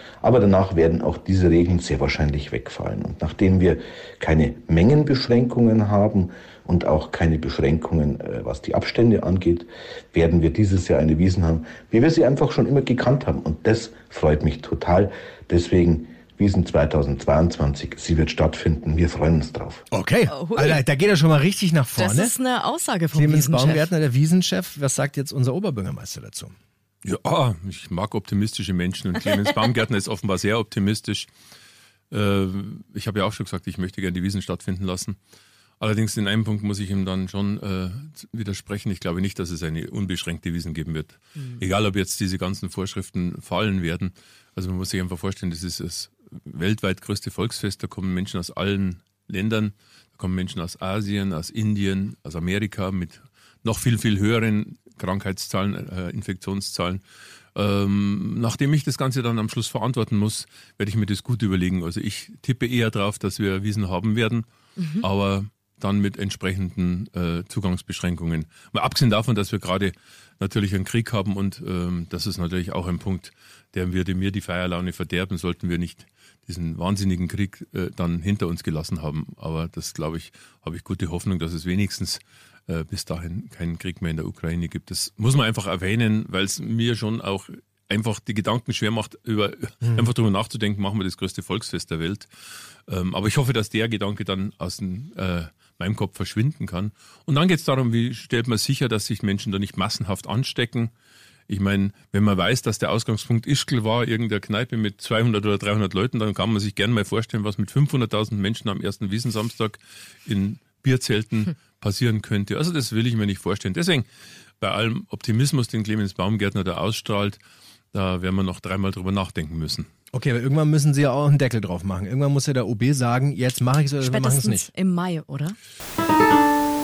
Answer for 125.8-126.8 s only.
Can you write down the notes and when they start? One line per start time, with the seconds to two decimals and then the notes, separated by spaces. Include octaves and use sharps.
125.98 E4
126.09 D#4
126.20 A4
126.31 D4